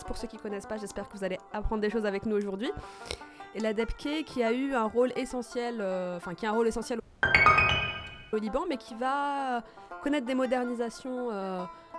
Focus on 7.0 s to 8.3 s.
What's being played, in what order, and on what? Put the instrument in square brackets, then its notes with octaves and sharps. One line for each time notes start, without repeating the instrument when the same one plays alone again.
[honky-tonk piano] G6
C#7
D#6
D#7
F#7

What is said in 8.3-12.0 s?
au Liban, mais qui va connaître des modernisations euh,